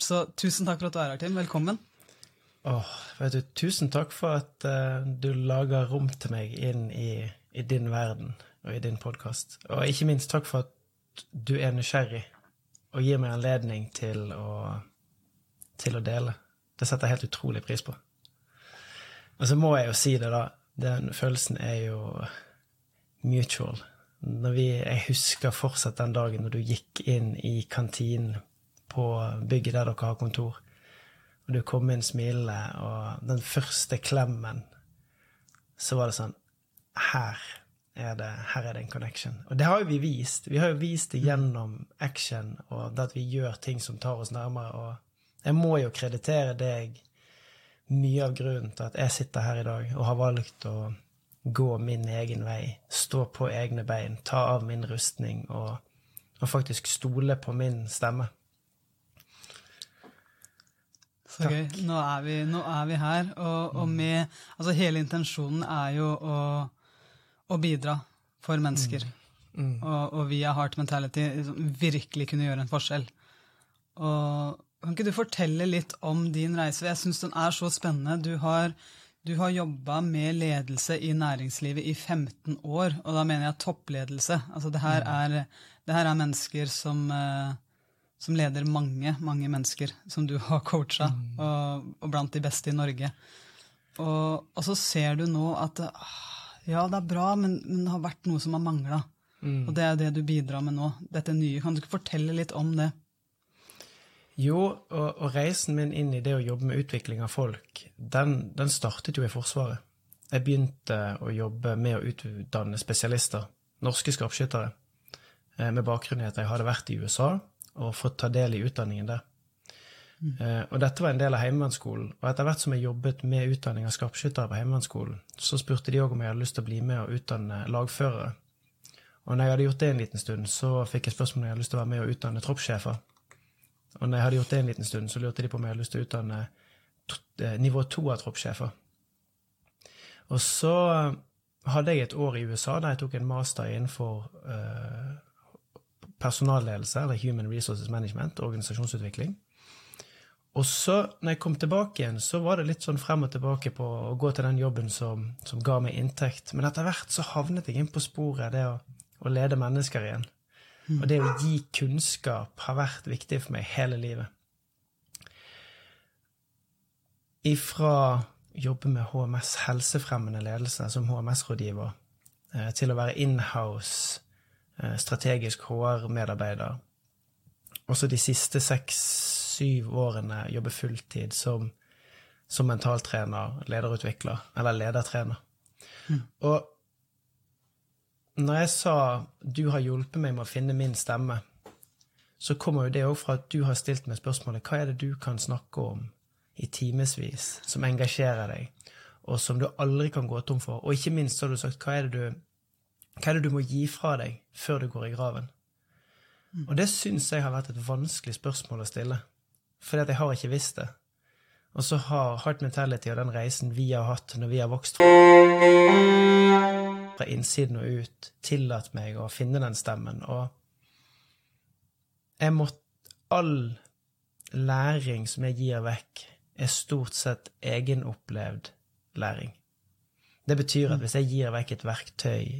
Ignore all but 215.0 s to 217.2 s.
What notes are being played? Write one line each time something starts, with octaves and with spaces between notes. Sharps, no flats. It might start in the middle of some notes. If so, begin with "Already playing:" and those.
Already playing: F3
F3
G3